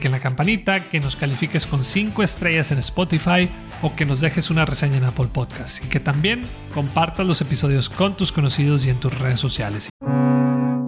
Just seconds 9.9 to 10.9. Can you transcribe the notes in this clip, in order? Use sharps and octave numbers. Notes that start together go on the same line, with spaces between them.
C#3 B3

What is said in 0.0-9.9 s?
en la campanita, que nos califiques con 5 estrellas en Spotify o que nos dejes una reseña en Apple Podcast y que también compartas los episodios con tus conocidos y en tus redes sociales.